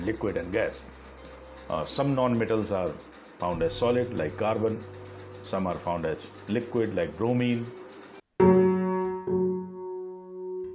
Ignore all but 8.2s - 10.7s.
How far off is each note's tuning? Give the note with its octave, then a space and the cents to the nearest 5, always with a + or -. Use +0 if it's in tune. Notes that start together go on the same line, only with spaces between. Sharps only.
F#3 +10
F#3 -5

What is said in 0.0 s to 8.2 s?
liquid and gas. Uh, some non-metals are found as solid like carbon. Some are found as liquid like bromine.